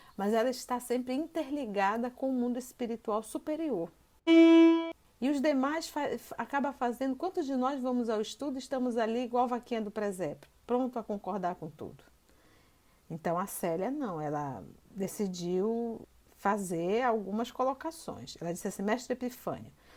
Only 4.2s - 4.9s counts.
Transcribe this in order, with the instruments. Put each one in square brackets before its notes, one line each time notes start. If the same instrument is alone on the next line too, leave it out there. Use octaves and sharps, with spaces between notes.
[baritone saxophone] E4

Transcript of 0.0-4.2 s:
mas ela está sempre interligada com o mundo espiritual superior.